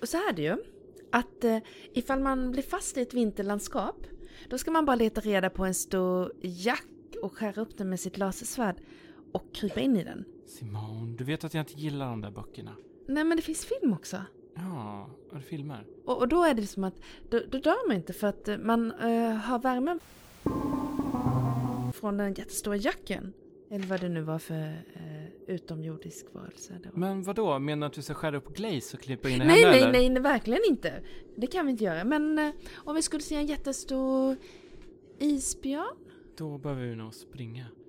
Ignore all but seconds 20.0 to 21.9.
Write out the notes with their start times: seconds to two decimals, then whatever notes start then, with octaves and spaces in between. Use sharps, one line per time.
20.46 C4 D4
20.61 C#4
20.72 C4 D4
20.99 C#4
21.06 C4
21.14 B3 C#4
21.25 B2 C4 D4
21.45 A#3 C4
21.64 B3 C#4